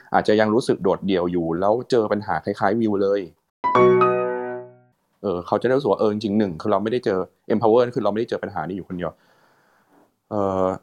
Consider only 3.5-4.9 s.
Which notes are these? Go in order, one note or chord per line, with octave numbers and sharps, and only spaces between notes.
B5
B2 F#3 C#6
D#6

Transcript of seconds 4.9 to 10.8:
เออเขาจะได้รู้สึกว่าเออจริงหนึ่งคือเราไม่ได้เจอ empower คือเราไม่ได้เจอปัญหานี้อยู่คนเดียว เอ่อ